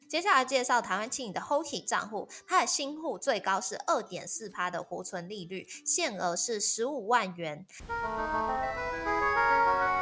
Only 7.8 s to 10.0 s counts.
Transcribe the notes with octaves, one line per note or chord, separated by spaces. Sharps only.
A#4
A3
D#4
A3
C4
E5
B4
E4
G#4
C#5
A#4
C#4
F#4
F#5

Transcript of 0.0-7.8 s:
接下来介绍台湾青影的 HOTI 账户，它的新户最高是二点四趴的活存利率，限额是十五万元，